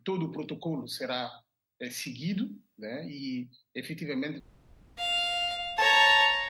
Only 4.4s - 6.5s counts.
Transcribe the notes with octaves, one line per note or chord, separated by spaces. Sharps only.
F5
C#5 A5 A#5